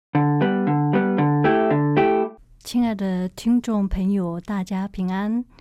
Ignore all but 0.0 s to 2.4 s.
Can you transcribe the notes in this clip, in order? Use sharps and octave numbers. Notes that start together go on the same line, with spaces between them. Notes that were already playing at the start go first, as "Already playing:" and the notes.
D3
G3 B3
D3
G3 B3
D3
A3 E4 G4
D3
A3 E4 G4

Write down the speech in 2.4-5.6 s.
亲爱的听众朋友，大家平安，